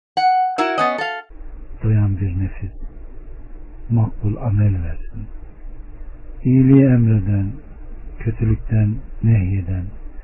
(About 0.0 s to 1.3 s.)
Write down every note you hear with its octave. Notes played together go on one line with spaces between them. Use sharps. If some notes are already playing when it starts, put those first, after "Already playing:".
F#5
E4 F#4 A#4 E5
B3 C#4 D#5
A4 F5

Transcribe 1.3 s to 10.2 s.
doyan bir nefis, makbul amel versin. İyiliği emreden, kötülükten nehyeden,